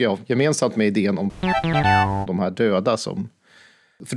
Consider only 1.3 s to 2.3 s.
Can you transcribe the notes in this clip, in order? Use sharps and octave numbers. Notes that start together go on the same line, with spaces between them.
F#3 A5
E5 G5
E3
D3 E5 G5
G2 F#5 A5